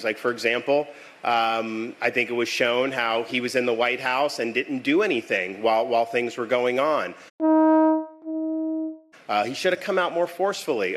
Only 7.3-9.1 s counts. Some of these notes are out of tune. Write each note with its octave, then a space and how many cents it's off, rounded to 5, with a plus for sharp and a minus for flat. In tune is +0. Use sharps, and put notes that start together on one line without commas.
D#4 +25
D#4 +35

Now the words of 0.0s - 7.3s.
Like, for example, um, I think it was shown how he was in the White House and didn't do anything while, while things were going on.